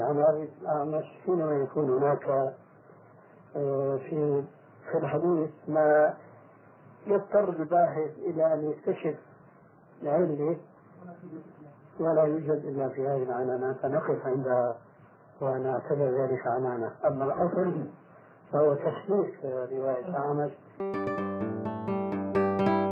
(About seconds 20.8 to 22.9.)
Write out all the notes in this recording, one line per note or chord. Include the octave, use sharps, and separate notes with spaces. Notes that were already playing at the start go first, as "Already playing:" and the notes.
Already playing: G3 G4
G2 D5
D5
G2 C5
A2
A3
G3
G2
G2 G4
G3
E4